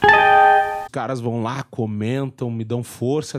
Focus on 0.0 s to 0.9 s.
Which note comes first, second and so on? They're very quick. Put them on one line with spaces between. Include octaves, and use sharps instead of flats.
G#4 A5 D#5 G5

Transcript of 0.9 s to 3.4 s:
caras vão lá, comentam, me dão força,